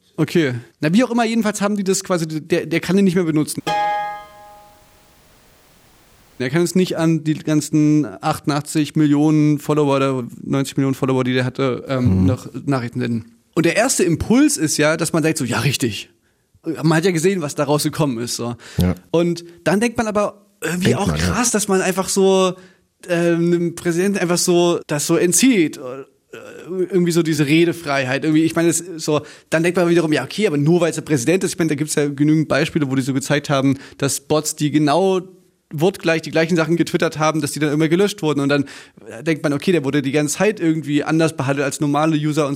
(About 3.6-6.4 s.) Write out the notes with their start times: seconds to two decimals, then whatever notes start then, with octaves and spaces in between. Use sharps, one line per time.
3.67 D#5 G#5 C6